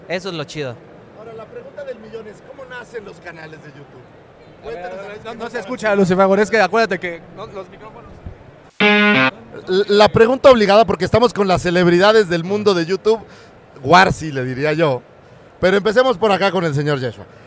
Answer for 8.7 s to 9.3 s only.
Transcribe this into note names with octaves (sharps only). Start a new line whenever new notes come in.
G#3
C3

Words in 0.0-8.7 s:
Eso es lo chido. Ahora, la pregunta del millón es, ¿cómo nacen los canales de YouTube? Cuéntanos, No, no se escucha, Lucifer, es que acuérdate que no, los micrófonos...